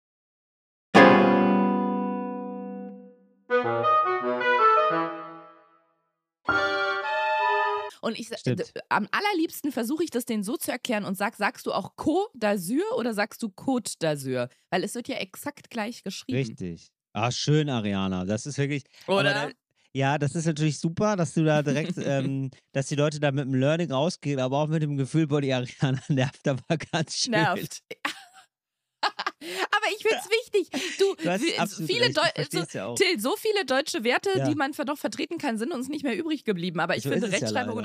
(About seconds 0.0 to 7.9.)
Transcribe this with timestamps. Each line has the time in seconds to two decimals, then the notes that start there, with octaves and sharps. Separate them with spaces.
0.95 G3 B3 C#4 F4 G#4 C5
3.51 B3
3.63 A#2
3.84 D#5
4.05 F#4
4.22 B2
4.41 B4
4.59 A4
4.77 D#5
4.90 E3
6.49 G4 D5 C#6 F6
7.04 D#5 A5
7.40 G#4 B5